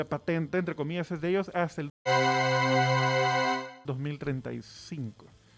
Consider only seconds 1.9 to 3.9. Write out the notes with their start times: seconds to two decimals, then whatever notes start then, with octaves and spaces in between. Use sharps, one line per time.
2.05 C3 C5 F#5 B5 C7